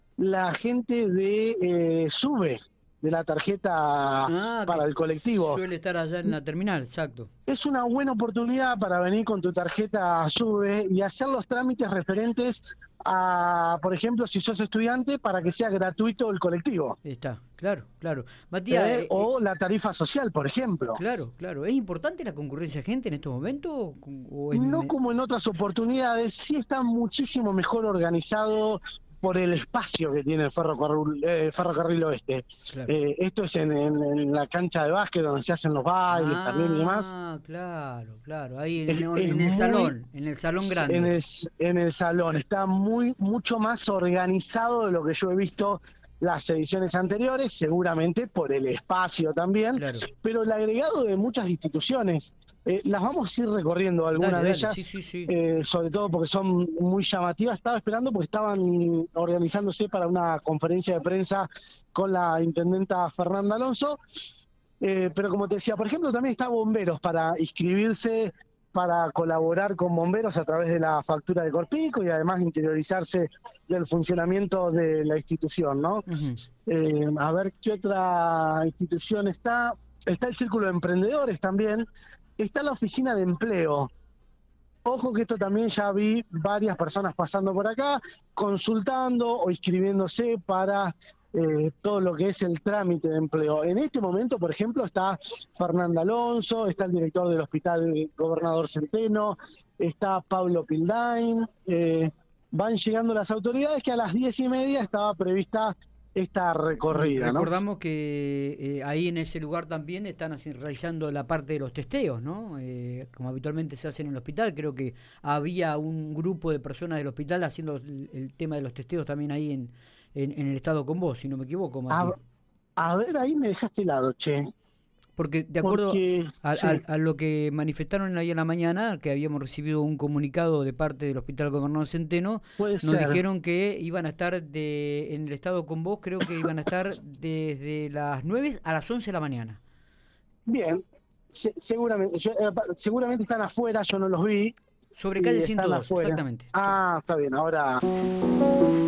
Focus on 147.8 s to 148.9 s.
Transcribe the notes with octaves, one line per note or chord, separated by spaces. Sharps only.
F#3
F#3
E2
C#4
E3